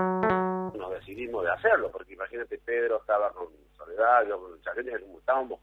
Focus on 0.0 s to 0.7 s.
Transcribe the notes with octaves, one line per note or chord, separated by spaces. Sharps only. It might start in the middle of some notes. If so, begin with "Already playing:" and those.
Already playing: F#3
A3
F#3